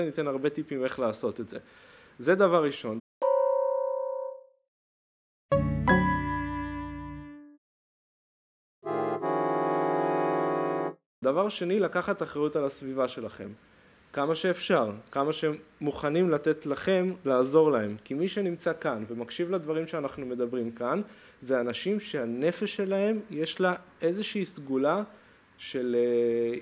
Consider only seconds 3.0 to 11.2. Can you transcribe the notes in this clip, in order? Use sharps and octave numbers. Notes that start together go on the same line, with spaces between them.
C5 C#5 A#5 B5
B1 F#2 D3 A3 C#4 C#5
F#3 C4 D4 B5 G#6
A2 D#3 F4 G4 G#4 E5
D#3 F3 C#4 E4 F#4 G#4